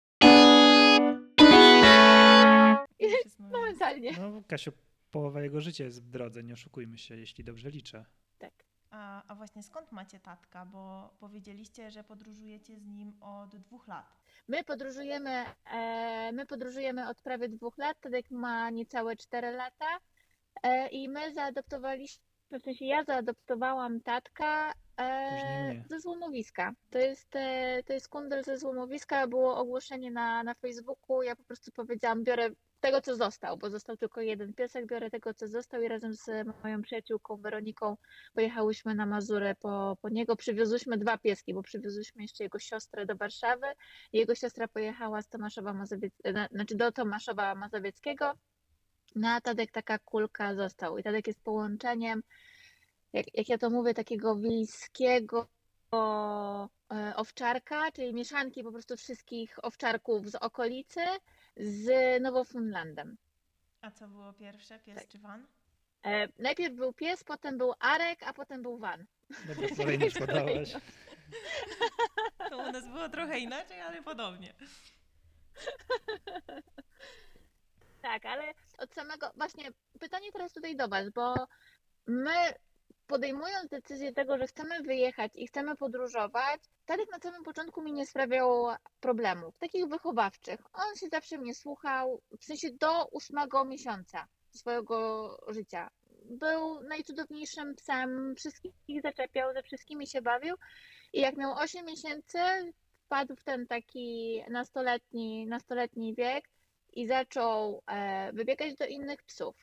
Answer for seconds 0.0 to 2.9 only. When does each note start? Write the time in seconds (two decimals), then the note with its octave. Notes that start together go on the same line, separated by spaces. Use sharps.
0.22 B3 D4 G#4
1.39 D4 D#4 B4
1.51 B3 E4 F#4 G#4
1.83 A3 C#4 A#6